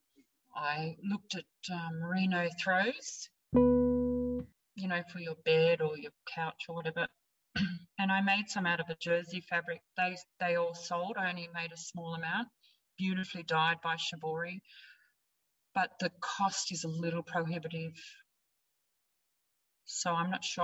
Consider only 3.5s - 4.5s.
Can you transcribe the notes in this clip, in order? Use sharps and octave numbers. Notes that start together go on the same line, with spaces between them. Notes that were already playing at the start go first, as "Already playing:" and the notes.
D2 B3 B4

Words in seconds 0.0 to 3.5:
I looked at um, merino throws,